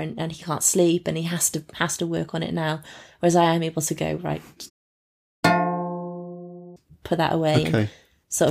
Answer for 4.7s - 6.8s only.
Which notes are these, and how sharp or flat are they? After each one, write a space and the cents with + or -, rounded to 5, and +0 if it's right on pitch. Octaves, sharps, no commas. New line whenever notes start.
F3 +0 F4 +40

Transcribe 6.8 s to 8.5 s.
put that away, and sort